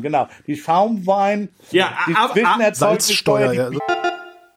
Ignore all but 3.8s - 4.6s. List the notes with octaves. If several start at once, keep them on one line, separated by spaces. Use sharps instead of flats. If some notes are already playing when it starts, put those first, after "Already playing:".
Already playing: A4 E5 G5 C6
F4
F4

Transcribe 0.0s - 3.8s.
Genau. Die Schaumwein, Ja, die Zwischenerzeugnissteuer, Salzsteuer, die ja.